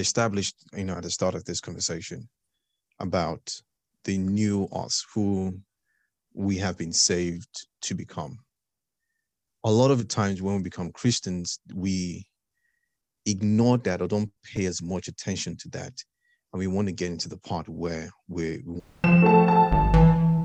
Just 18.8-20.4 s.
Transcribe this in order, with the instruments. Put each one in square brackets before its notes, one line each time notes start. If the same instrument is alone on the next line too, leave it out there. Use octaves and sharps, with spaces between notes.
[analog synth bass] F3 [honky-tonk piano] E7
[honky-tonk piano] A3 A5
A5
[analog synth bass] G#1
E3